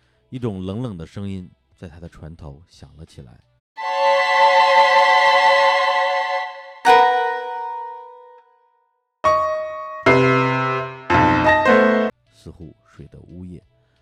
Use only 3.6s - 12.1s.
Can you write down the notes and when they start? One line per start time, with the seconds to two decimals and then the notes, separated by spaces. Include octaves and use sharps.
3.83 C#5 F#5 A5 C6 B6
6.85 A#4 B4 F#5 A#5
9.24 D#5 C#6
10.06 C3 B4 C7
11.10 B1 F2
11.44 D#5 A5 A#6
11.65 A3 B3 C5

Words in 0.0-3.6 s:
一种冷冷的声音在他的船头响了起来，